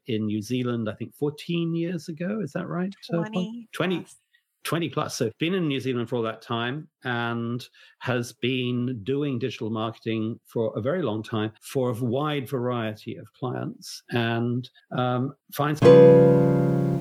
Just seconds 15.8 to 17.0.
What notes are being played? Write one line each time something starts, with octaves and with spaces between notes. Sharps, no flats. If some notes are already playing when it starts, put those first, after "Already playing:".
C#3 F3 G3 F4 F#4 B4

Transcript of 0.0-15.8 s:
in New Zealand, I think 14 years ago. Is that right? 20. 20, 20 plus. So been in New Zealand for all that time and has been doing digital marketing for a very long time for a wide variety of clients and um, finds